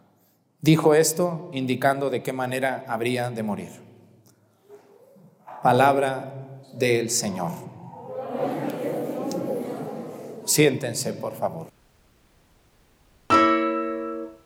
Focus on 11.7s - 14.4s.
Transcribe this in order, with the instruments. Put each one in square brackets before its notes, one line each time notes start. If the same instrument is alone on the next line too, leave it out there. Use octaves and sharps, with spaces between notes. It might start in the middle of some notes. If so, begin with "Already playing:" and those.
[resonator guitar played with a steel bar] A#3 E4 C#5 [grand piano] E6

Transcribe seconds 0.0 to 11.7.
Dijo esto indicando de qué manera habría de morir. Palabra del Señor. Siéntense, por favor.